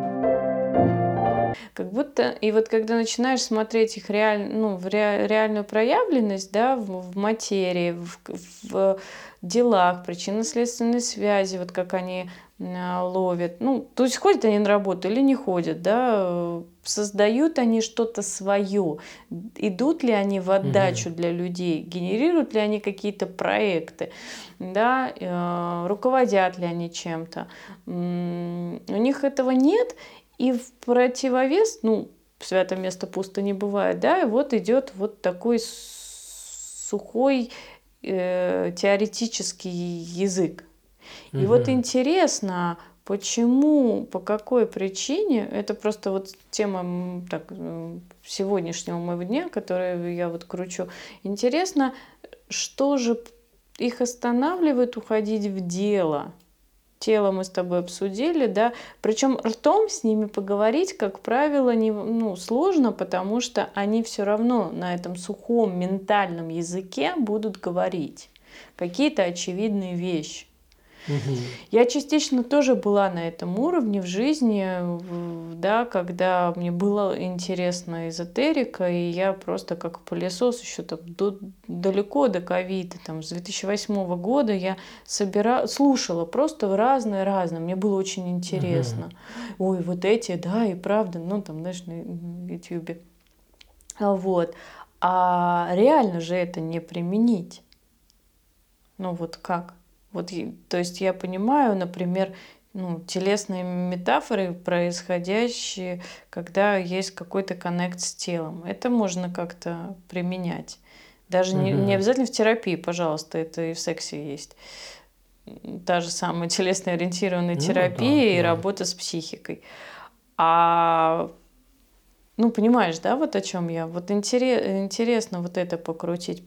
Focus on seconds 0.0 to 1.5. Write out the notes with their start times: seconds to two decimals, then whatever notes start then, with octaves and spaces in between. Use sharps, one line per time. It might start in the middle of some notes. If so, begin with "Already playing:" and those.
Already playing: C3 G3 C4 D5 F5
0.23 C5 E5
0.74 A#2 F3 C4 E4 D5 F5
1.16 G5
1.24 D5 F5
1.37 D5 F5